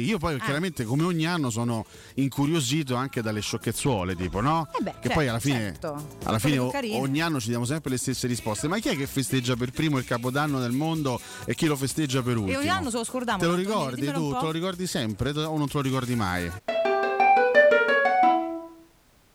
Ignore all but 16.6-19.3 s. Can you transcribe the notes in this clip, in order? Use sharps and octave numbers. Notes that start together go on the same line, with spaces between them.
E5
G4
C5
G5
B4
D5
A#4
C#5
F#5
E4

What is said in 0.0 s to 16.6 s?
Io poi Eh. chiaramente come ogni anno sono incuriosito anche dalle sciocchezzuole, tipo, no? Eh beh, che certo, poi alla fine, certo. alla fine o- ogni anno ci diamo sempre le stesse risposte. Ma chi è che festeggia per primo il capodanno del mondo e chi lo festeggia per ultimo? E ogni anno se lo scordiamo. Te lo ricordi tu? Te lo ricordi sempre o non te lo ricordi mai?